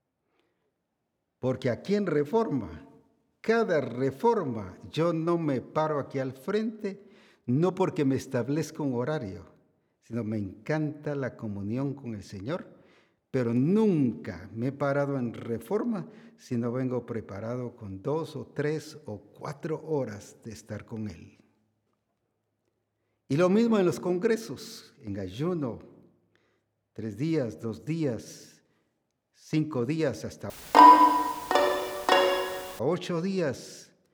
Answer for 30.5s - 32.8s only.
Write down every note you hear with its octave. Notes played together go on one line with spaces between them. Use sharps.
D4 D#4 B5
F#4 D5
F#4 C#5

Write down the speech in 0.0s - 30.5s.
Porque aquí en Reforma cada reforma, yo no me paro aquí al frente, no porque me establezca un horario, sino me encanta la comunión con el Señor, pero nunca me he parado en reforma si no vengo preparado con dos o tres o cuatro horas de estar con Él. Y lo mismo en los congresos, en ayuno, tres días, dos días, cinco días, hasta